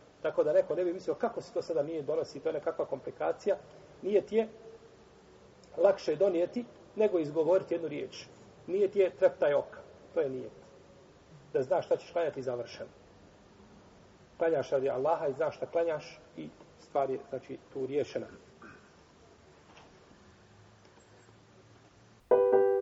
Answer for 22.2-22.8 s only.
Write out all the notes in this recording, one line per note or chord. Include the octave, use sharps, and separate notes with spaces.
G4 B4
G4 B4